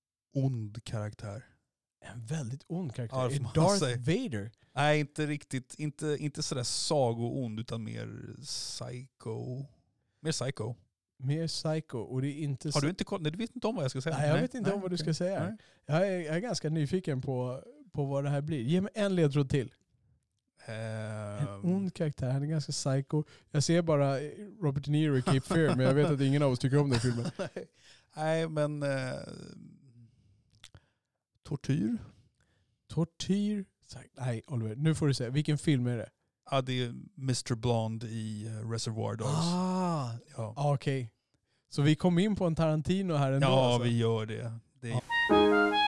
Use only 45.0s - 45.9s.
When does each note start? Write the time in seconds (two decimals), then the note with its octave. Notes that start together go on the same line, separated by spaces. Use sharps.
45.09 A#5
45.29 G#3 D#4 G#5
45.51 F5
45.71 G#5